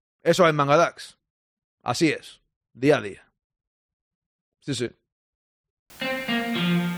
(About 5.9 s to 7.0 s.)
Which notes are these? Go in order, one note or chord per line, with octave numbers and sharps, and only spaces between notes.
C4
A#3
F3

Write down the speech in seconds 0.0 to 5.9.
Eso es Mangadax. Así es, día a día. Sí, sí.